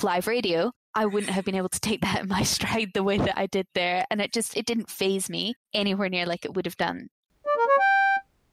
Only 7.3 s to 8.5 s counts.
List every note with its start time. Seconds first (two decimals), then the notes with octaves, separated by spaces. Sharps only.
7.47 D5
7.57 A#4
7.68 C#5
7.79 G5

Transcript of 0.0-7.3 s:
live radio, I wouldn't have been able to take that in my stride the way that I did there. And it just, it didn't phase me anywhere near like it would have done,